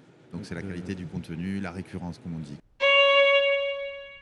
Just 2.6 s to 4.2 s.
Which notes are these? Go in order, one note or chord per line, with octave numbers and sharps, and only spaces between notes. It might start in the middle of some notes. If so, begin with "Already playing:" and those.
C#5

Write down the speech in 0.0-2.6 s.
Donc c'est la euh, qualité du contenu, la récurrence, comme on dit.